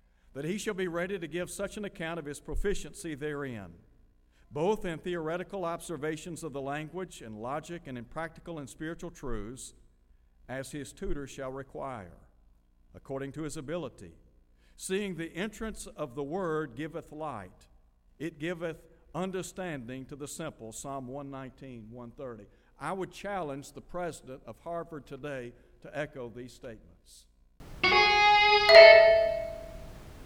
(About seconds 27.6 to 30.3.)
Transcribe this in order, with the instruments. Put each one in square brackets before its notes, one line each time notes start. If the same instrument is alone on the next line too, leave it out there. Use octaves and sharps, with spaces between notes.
[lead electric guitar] F#4
G#4
[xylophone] E5
[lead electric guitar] A4 [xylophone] D#5